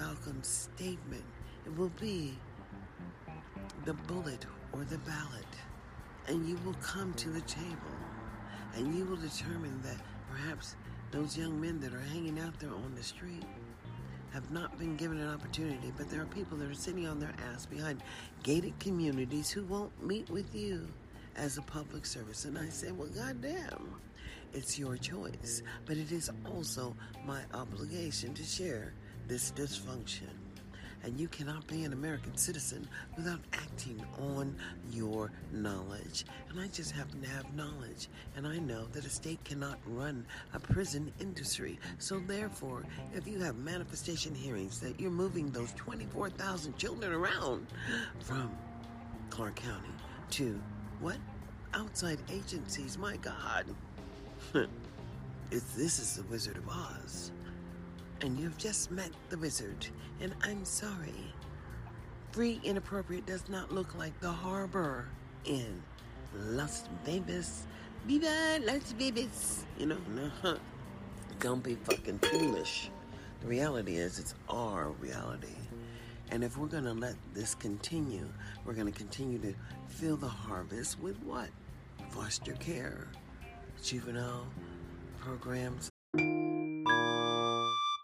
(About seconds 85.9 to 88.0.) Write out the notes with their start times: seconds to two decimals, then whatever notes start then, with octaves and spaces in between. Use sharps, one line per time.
86.14 D#3 F4 D7
86.86 A#2 B5 D6 G#6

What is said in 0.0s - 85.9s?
Malcolm's statement. It will be the bullet or the ballot, and you will come to the table. And you will determine that perhaps those young men that are hanging out there on the street have not been given an opportunity, but there are people that are sitting on their ass behind gated communities who won't meet with you as a public service. And I say, well, goddamn, it's your choice. But it is also my obligation to share this dysfunction. And you cannot be an American citizen without acting on your knowledge. And I just happen to have knowledge. And I know that a state cannot run a prison industry. So, therefore, if you have manifestation hearings that you're moving those 24,000 children around from Clark County to what? Outside agencies, my God. it's, this is the Wizard of Oz and you've just met the wizard, and I'm sorry. Free and appropriate does not look like the harbor in Las Vegas. Viva Las Vegas! You know, no, don't be fucking foolish. The reality is, it's our reality. And if we're going to let this continue, we're going to continue to fill the harvest with what? Foster care, juvenile programs